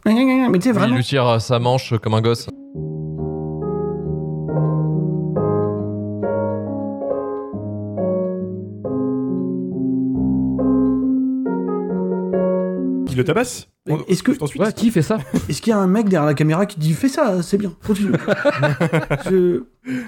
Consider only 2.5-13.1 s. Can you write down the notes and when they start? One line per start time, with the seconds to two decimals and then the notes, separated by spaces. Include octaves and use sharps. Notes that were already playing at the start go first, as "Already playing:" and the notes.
Already playing: C#4
2.74 D#2
3.18 D#2
3.61 F#3 G#4
4.05 D#2
4.48 D#3 A#4
4.56 C5
4.65 A#4
4.92 F#3
5.36 G#2 G#4 C5
5.79 G#2
6.22 G#2 A#4 C#5
6.66 C#4
7.01 C#5
7.10 C#4 G#4 C5
7.53 G#2
7.97 F#3 A#4 C#5
8.40 G#2
8.84 C3 G#4 C5
9.28 F#3
9.71 C3
10.15 C2
10.58 C4 G#4 C5
11.02 C4
11.46 F#3 A#4
11.67 G#4
11.89 F#3 A#4
12.11 A#4
12.33 F#3 A#4 C#5
12.77 C4